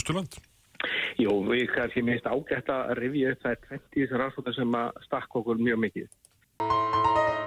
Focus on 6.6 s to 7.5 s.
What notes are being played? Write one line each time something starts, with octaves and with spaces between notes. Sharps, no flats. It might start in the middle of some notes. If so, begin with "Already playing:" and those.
Already playing: A2 A#5
C6
A2 C6
A#5
D#5
D#5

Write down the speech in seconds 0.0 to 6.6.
Östurland. Jú, við kannski minnst ágætt að rifja upp það er 20 þessar rannsóknar sem að stakka okkur mjög mikið.